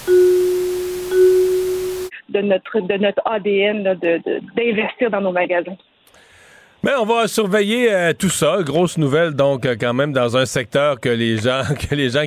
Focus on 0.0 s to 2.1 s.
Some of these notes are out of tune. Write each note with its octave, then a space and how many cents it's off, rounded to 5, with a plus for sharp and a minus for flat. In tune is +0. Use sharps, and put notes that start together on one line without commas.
F#4 -35
F#4 -5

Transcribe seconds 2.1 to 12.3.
de notre de notre ADN d'investir dans nos magasins. Mais on va surveiller euh, tout ça. Grosse nouvelle, donc, euh, quand même, dans un secteur que les gens, que les gens